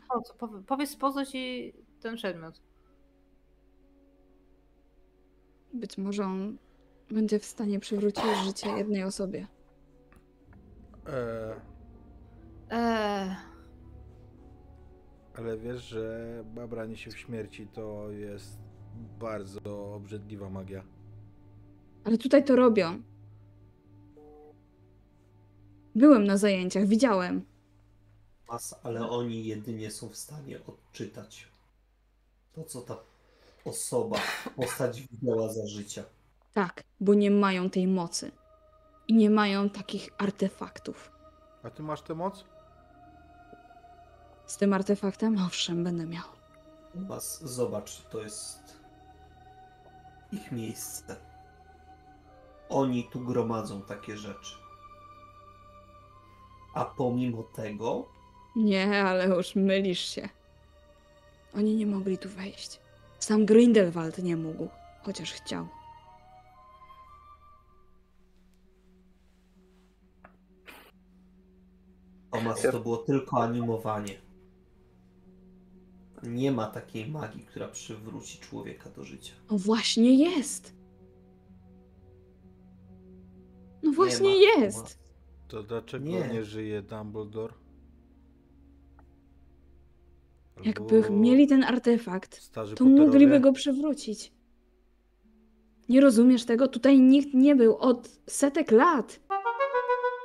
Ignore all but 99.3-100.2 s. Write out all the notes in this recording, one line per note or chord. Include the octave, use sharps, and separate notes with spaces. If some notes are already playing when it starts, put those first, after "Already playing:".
G4
A#4
C#5
B4
B4
B4